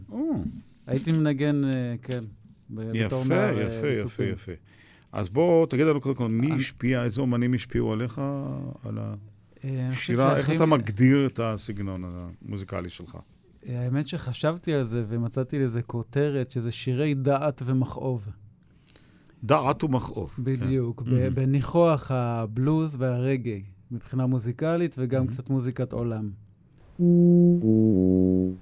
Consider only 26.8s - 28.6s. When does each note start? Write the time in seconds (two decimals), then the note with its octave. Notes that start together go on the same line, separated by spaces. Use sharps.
27.00 F3
27.62 A2
27.93 F#2